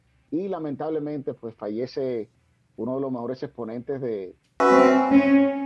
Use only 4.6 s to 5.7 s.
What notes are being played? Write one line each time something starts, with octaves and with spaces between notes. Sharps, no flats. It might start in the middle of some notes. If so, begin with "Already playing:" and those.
Already playing: C#4 F#4 B4 E5
C4
C#4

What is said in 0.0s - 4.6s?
y lamentablemente pues fallece uno de los mejores exponentes de,